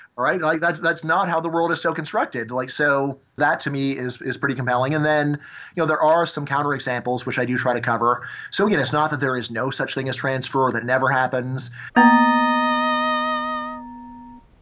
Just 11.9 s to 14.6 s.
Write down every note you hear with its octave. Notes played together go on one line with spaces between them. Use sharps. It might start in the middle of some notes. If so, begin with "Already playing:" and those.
A#3 B3 D#5 A#5 A6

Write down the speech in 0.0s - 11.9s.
All right, like that's that's not how the world is so constructed. Like so, that to me is is pretty compelling. And then, you know, there are some counterexamples which I do try to cover. So again, it's not that there is no such thing as transfer that never happens,